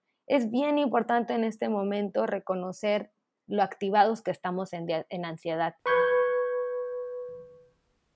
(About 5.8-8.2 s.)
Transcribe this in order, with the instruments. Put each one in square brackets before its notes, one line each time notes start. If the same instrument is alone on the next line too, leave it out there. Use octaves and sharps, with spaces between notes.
[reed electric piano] B4 C#6 G6 G#6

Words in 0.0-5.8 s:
es bien importante en este momento reconocer lo activados que estamos en, ansiedad.